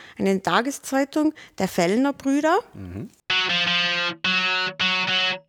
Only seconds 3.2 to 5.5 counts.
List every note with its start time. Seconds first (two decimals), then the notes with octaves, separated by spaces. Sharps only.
3.31 F#3
3.50 F3
3.68 F3
4.25 F#3
4.81 F#3
5.09 F#3